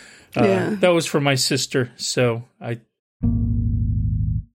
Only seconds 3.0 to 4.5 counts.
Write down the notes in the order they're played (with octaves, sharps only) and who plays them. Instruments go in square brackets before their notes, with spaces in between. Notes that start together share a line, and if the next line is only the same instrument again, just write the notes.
[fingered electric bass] D#1 G#1 A#3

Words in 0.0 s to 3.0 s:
Uh, yeah. that was for my sister, so I